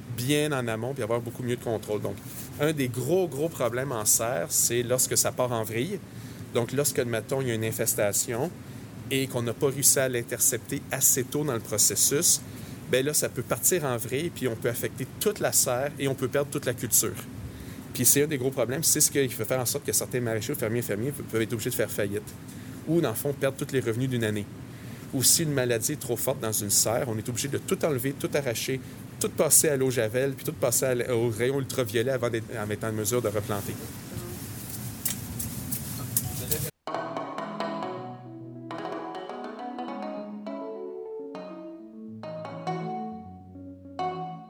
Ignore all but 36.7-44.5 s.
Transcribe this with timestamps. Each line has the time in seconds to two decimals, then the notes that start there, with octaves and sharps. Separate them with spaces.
36.87 D#3
36.94 B2 E3
37.08 C#4
37.17 D#3
37.24 C#4
37.38 E3 G#3
37.53 G#3
37.60 E3
37.68 C#4
37.83 B2 F#3
37.97 B2
38.12 B2
38.26 E4
38.41 B2
38.56 E4
38.70 E3 D#4
38.78 G#3
38.85 F#3 G#4
38.92 E3
38.99 G#4
39.15 F#3 G#4
39.29 G#3 B3
39.44 A3 D#4
39.59 B3 C#4
39.74 B3 E4
39.88 G#3 C#4
40.02 C#4 D#4
40.17 G#3
40.33 G#3
40.47 C#4 E4
40.61 A4
40.76 F#4
40.90 A4
41.06 A4
41.20 C#4
41.34 F#3 D#4
41.50 E4
41.64 E4
41.79 A3
41.93 A3
42.08 A2
42.23 E3 D#4
42.37 A2
42.45 C#4
42.52 E3
42.67 E3 F#4
42.82 A3
42.96 A3
43.12 F#2
43.25 F#2
43.41 F#2
43.55 C#4
43.69 F#2
43.85 C#4
43.99 E3 F#4
44.14 E3
44.28 A3